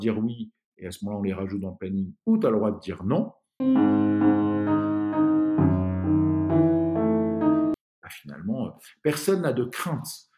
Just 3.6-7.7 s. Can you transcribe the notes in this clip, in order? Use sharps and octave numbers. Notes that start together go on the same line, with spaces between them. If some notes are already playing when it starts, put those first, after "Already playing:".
Already playing: C4
G#2
G#2
D#4
D#4
F#2
D#3
E3
A3
D#4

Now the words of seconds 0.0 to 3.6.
dire oui, et à ce moment-là, on les rajoute dans le planning, ou tu as le droit de dire non,